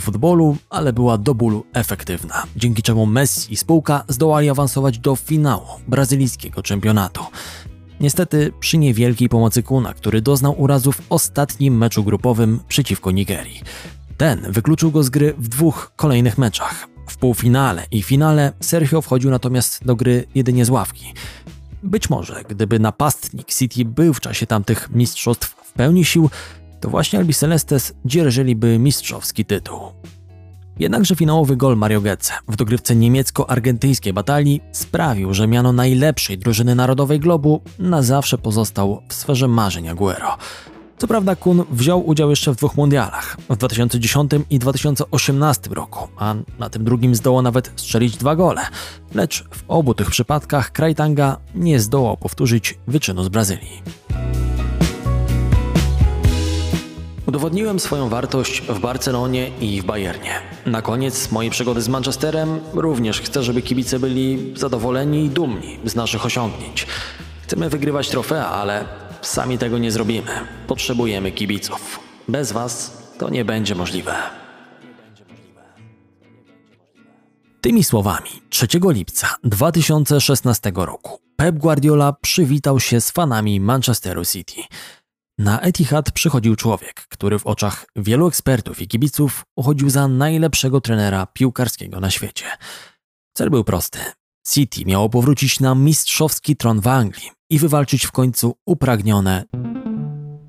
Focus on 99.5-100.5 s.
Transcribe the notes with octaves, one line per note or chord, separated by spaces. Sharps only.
B2
A#3
C4
A3
D3